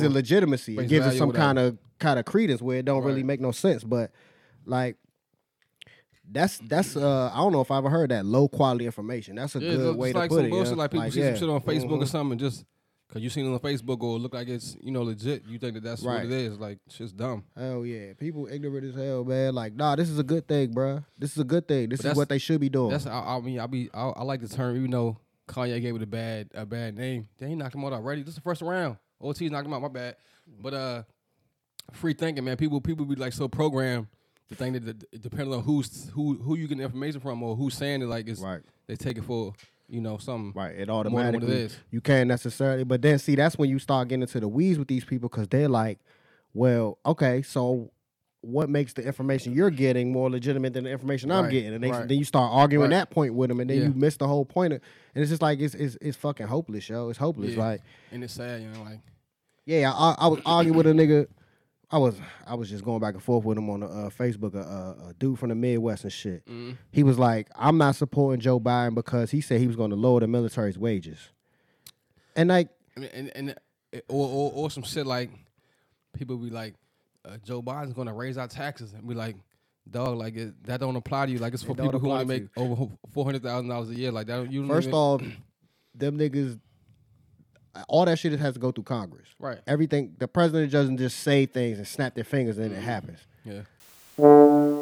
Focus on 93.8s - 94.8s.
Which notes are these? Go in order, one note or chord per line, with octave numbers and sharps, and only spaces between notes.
D3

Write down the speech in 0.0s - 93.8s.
it legitimacy. It gives it some kind of kind of credence where it don't really make no sense. But like that's that's uh I don't know if I ever heard that low quality information. That's a Yeah, good way just to like put some it. bullshit. yeah. Like people see yeah. some shit on Facebook or Mhm. something, just because you seen it on Facebook or look like it's you know legit, you think that that's Right. what it is. Like shit's dumb. Hell yeah, people ignorant as hell, man. Like, nah, this is a good thing, bruh. This is a good thing. This is what they should be doing. That's I, I mean I be I, I like the term even though Kanye gave it a bad a bad name. Then he knocked him out already. This is the first round. OT's knocked him out. My bad. But uh, free thinking, man. People people be like so programmed The thing that depending on who's who who you get the information from or who's saying it, like it's Right. they take it for you know something Right, it more automatically what it is. you can't necessarily. But then see, that's when you start getting into the weeds with these people because they're like, well, okay, so what makes the information you're getting more legitimate than the information I'm Right, getting? And they, right. then you start arguing Right. that point with them, and then Yeah. you miss the whole point. Of, and it's just like it's it's, it's fucking hopeless, yo. It's hopeless. Yeah. Like, and it's sad, you know, like yeah, I, I was arguing with a nigga. I was I was just going back and forth with him on uh, Facebook, a, a, a dude from the Midwest and shit. Mm-hmm. He was like, "I'm not supporting Joe Biden because he said he was going to lower the military's wages." And like, and and, and or, or or some shit like people be like uh, Joe Biden's gonna raise our taxes and be like. Dog, like it, that don't apply to you. Like it's for It don't people who apply want to to make over four hundred thousand dollars a year. Like that, you don't First even- off, them niggas, all that shit just has to go through Congress. Right. Everything the president doesn't just say things and snap their fingers and it happens. yeah.